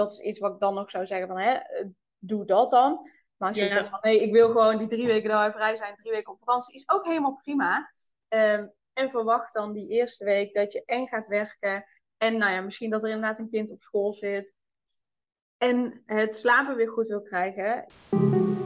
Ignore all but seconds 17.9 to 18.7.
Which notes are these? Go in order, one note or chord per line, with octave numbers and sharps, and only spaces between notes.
C#3 F3 G#3 G4
F#4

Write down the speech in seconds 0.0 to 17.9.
Dat is iets wat ik dan nog zou zeggen van, hè, eh, doe dat dan. Maar als je zegt van, nee, ik wil gewoon die drie weken dat wij vrij zijn, drie weken op vakantie, is ook helemaal prima. Ehm, en verwacht dan die eerste week dat je en gaat werken. En nou ja, misschien dat er inderdaad een kind op school zit. En het slapen weer goed wil krijgen.